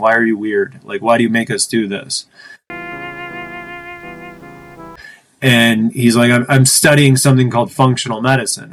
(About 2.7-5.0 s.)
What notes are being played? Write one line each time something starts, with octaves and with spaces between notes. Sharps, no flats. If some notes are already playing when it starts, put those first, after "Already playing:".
Already playing: C#3 E3 G3 B3 E4 F4
C#3
E3 G3 B3 E4
C#3
E3 G3 B3
C#3 F4
E3 G3 E4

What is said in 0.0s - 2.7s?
Why are you weird? Like, why do you make us do this?